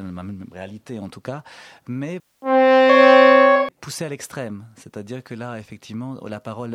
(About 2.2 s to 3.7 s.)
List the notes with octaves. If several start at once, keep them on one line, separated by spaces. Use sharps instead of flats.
C4
C#5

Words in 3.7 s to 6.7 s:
poussée à l'extrême. C'est-à-dire que là, effectivement, la parole